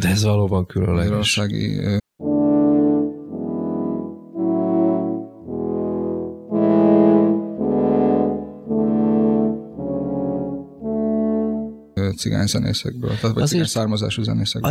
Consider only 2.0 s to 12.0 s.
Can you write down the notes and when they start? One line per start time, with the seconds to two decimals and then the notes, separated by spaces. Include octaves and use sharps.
2.20 E2 D3 A3 D4
3.28 F#2 E3 G#3 B3 D4
4.36 A2 F#3 C#4 E4
5.43 E2 B2 G#3
6.51 A2 E3 G#3
7.59 D2 D3 G#3 B3
8.66 E2 D3 A3
9.74 D2 C#3 F#3 C#4
10.81 D2 D3 A3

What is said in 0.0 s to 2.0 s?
De ez valóban különleges. Magyarországi